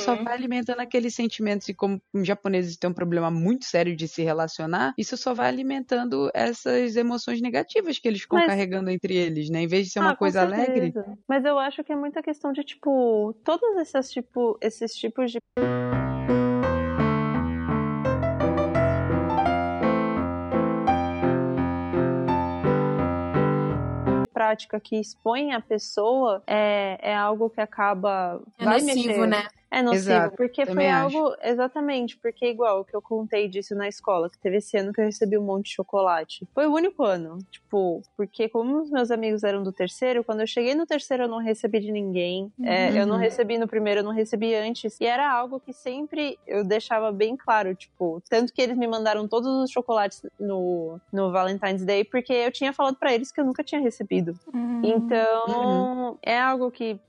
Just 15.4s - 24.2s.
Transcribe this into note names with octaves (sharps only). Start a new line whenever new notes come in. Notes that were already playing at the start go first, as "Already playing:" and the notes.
B2 B3
C2
B2 B3
E2 C5
D3 A3
E2
D3 A3
F1 C5
E5
F2 E3 D5
D5
F1 E5
F2 E3
A5
G5
F2 F5
E3 A3 C4
F2
E3 A3 C4
F2 G5
C3 F3
F2
C3 F3
F2 A5
D3 G3 B3
F2
D3 G3 B3
E1
C3 G3 C4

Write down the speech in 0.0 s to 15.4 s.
só vai alimentando aqueles sentimentos. E como os japoneses têm um problema muito sério de se relacionar, isso só vai alimentando essas emoções negativas que eles ficam Mas- carregando entre eles, né? Em vez de ser uma Ah, coisa alegre. Mas eu acho que é muita questão de, tipo, todos esses, tipo, esses tipos de